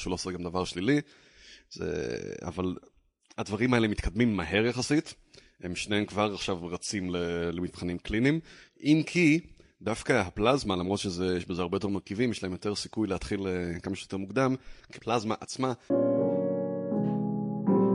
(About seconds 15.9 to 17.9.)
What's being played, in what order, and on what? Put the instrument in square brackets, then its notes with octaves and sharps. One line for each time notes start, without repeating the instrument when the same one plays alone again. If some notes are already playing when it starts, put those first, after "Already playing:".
Already playing: [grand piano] A#2 G3 B3 D4 F4 [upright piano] C#4
[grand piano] D3 F#3 A#3 C#4
C3 E3 G#3
[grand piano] A#2 F#3 A3 C4 [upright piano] G3